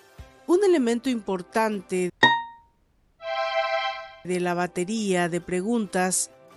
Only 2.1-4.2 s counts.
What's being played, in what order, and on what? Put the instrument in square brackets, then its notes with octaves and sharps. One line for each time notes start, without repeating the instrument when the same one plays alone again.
[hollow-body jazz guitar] A#5
[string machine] E5 G5 C6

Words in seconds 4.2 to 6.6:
de la batería de preguntas